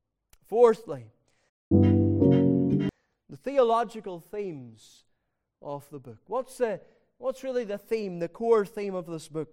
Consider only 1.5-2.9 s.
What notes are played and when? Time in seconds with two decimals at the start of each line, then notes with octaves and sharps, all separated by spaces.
1.71 G1 G2 E3 G3 B3
2.20 C#3 F#3 A#3 C#4
2.69 D3 G3